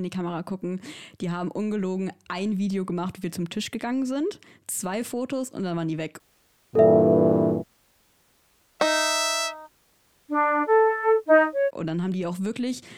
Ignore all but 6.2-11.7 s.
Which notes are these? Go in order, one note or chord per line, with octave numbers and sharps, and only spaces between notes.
G2 A#2 E3 A4 E5
D#4 E5
D4
A4
D#4
C#5